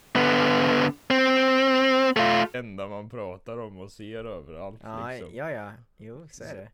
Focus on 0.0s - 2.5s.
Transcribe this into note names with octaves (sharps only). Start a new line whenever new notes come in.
D3 B3
C4
A3 F4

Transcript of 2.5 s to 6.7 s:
enda man pratar om och ser överallt Ja, liksom. ja, ja, jo, så är